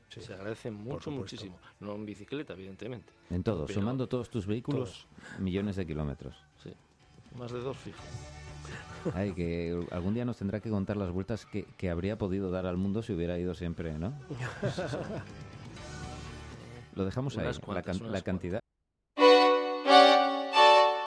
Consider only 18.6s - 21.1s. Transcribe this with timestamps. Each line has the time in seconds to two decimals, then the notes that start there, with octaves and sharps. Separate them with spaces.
19.18 D4 F#4 B4 F#5
19.86 C#4 G4 D5 F#5
20.53 F#4 A4 D5 A5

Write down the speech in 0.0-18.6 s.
sí. Se agradece mucho, muchísimo. No en bicicleta, evidentemente. En todo, Pero- sumando todos tus vehículos, millones de kilómetros. Sí. Más de dos fijo. Ay, que algún día nos tendrá que contar las vueltas que, que habría podido dar al mundo si hubiera ido siempre, ¿no? Lo dejamos ahí, la, can- cantidad.